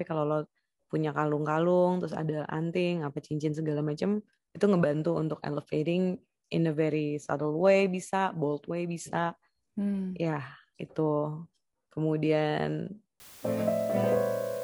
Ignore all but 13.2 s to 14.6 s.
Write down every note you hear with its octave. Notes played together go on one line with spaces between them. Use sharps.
A2 F3 A3 C4 C5 D5
D#5
D5 E5
A#2 G3 B3 D5 E5
C5
B4 C#5